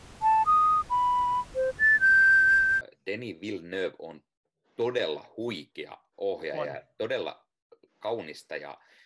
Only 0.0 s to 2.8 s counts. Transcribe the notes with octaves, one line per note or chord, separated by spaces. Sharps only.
A5
D#6
B5
C5
A6
G6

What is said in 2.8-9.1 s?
Denis Villeneuve on todella huikea ohjaaja, on. todella kaunista ja